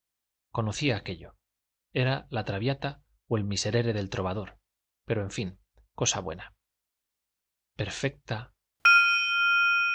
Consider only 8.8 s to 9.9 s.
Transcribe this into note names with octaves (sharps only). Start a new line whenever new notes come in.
F6 D#7